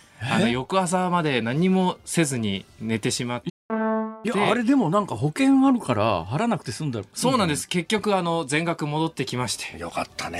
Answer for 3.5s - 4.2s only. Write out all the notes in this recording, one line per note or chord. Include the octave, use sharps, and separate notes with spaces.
A3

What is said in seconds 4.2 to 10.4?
いや、あれでもなんか保険あるから払わなくて済んだそうなんです。結局あの全額戻ってきまして。よかったね。